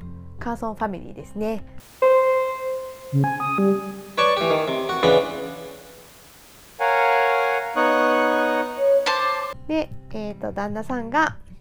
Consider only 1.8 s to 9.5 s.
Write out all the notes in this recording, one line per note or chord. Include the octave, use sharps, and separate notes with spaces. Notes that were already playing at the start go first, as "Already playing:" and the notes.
C5
C#3
G#5
D#6
G3
B4 C#5 D5 A5 C#6
E3 G4
D#3
C3
F#4
C#3 E3 B3 D4 B5
A#4 C#5 F5 F#5 G#5
B3 D#4 C#5 C#6 D#6 F#6
C#5
C5 A5 D6